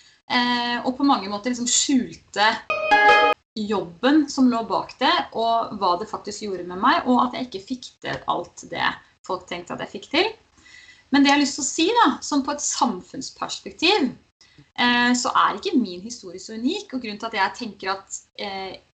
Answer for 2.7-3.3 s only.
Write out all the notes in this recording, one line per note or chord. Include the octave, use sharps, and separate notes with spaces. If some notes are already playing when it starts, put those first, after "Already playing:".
Already playing: D#5
G#4
D#5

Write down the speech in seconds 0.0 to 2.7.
Eh, og på mange måter liksom skjulte